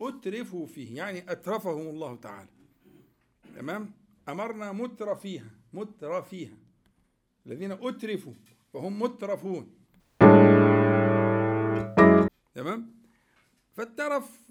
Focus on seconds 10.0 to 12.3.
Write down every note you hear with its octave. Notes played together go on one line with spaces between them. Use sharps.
A2 G3 G#3 D4
F#2 G#3 E4 D6 A#6